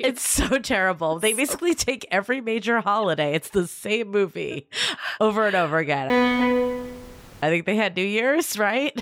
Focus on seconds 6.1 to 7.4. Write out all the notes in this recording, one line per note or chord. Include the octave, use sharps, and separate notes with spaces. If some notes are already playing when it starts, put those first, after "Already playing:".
Already playing: B3